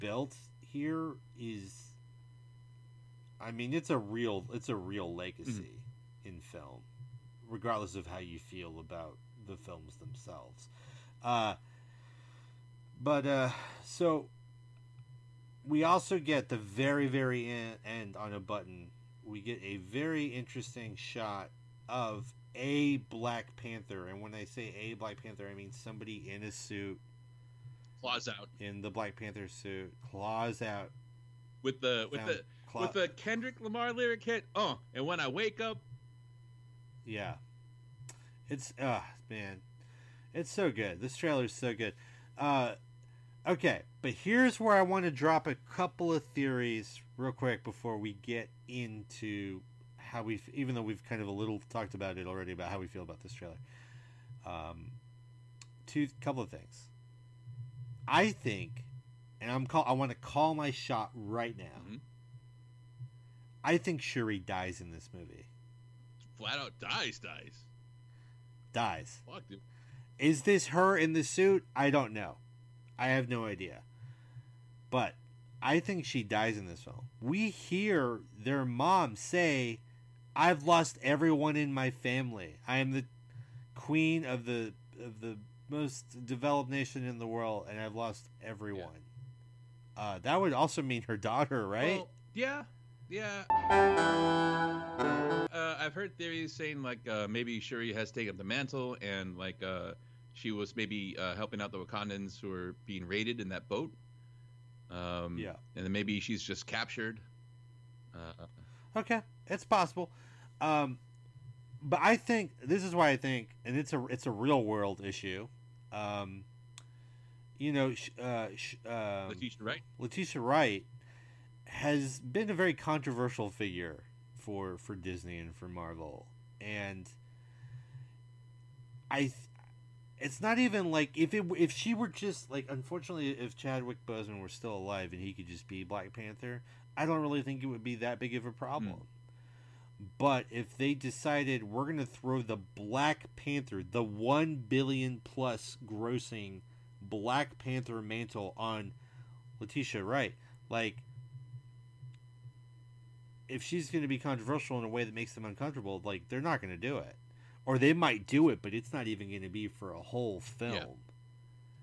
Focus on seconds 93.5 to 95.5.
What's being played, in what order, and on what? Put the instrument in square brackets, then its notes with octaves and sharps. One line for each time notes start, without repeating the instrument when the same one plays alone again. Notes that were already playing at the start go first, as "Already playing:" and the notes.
Already playing: [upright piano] A5
[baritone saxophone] G3 [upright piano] G5
[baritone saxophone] E3
B2
D3
E3